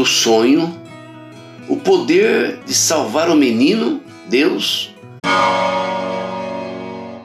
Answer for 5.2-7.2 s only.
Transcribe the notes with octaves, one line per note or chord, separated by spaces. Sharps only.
F#2 A#2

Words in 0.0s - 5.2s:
sonho, o poder de salvar o menino, Deus,